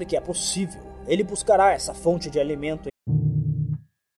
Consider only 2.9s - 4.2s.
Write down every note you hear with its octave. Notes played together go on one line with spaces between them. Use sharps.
F2 A#2 D3 D#3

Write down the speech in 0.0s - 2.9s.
que é possível, ele buscará essa fonte de alimento